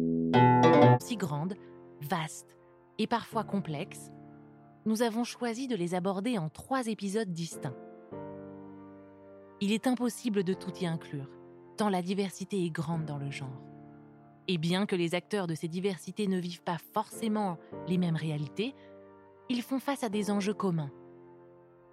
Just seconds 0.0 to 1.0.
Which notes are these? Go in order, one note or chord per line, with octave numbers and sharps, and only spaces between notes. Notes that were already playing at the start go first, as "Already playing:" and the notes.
Already playing: E2
B2
E3
D3
B2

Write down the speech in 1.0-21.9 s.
si grandes, vastes et parfois complexes, nous avons choisi de les aborder en trois épisodes distincts. Il est impossible de tout y inclure, tant la diversité est grande dans le genre. Et bien que les acteurs de ces diversités ne vivent pas forcément les mêmes réalités, ils font face à des enjeux communs